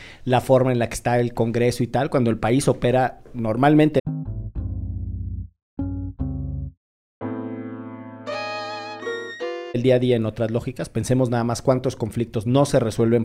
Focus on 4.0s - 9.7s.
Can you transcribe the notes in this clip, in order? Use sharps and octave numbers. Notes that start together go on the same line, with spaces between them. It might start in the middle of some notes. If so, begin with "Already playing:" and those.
D#3 C4
G1 A2
A#1 F2 G#2
A1 F#2 C#4
C2 F2 C#3 C4
A2 B3 C4
D5 D#5 G#5
F#4 A#4 A#6
F4 G4 B4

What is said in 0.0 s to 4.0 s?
la forma en la que está el Congreso y tal, cuando el país opera normalmente